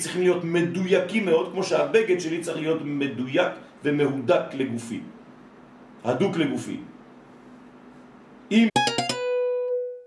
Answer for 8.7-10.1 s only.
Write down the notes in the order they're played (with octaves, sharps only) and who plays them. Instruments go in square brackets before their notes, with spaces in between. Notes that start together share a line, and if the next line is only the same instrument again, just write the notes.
[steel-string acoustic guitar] G#5
A#4
F5
B4